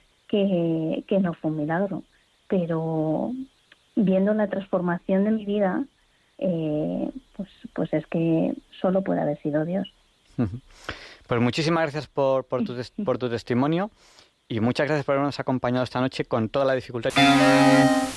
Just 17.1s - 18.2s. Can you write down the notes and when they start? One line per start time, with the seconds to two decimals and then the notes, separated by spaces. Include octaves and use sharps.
17.17 C#3 C4 C#4 F5
17.40 D#5